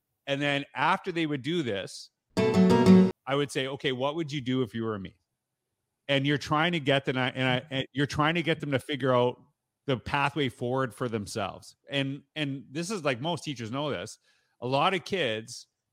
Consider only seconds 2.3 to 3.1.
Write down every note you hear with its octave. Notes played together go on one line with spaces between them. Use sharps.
B2 A3 A4
F#3 A3
B2 A#3 A#4
F#3 A3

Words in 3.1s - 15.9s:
I would say, okay, what would you do if you were me? And you're trying to get them, and, I, and you're trying to get them to figure out the pathway forward for themselves. And and this is like most teachers know this. A lot of kids